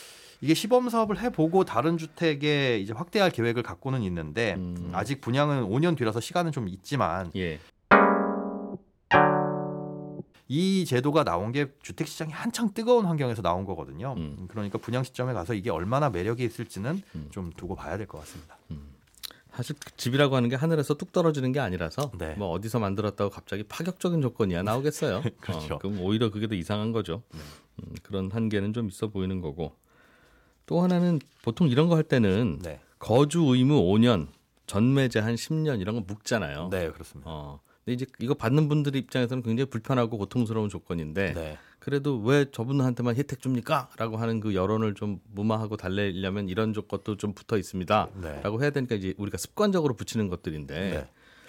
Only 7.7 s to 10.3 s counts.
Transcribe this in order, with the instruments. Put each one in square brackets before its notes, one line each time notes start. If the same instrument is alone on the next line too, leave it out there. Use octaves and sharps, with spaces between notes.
[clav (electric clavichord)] G3 G#3 A#3 C#4 B4
D3 F#3 G5 G#5 A#5